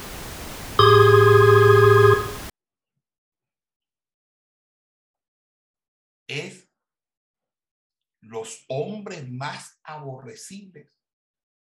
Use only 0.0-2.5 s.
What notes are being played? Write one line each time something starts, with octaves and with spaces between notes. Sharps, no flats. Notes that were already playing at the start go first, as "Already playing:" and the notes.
A2 G4 G#4 C6 D#6 G#6